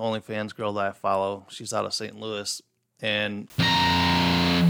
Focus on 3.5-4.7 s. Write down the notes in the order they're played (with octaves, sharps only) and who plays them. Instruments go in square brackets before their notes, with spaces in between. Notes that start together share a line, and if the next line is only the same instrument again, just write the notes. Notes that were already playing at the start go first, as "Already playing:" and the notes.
[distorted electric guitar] F2 A#5